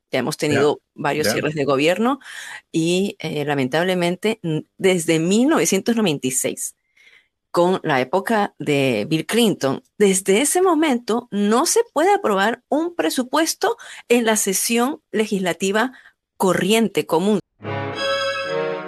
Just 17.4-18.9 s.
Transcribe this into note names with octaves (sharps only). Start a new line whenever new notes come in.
G#2 C#3 E3
C#5 E6 G6 G#6
D#3 F#3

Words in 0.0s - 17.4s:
Ya hemos tenido varios cierres de gobierno y eh, lamentablemente desde 1996, con la época de Bill Clinton, desde ese momento no se puede aprobar un presupuesto en la sesión legislativa corriente común.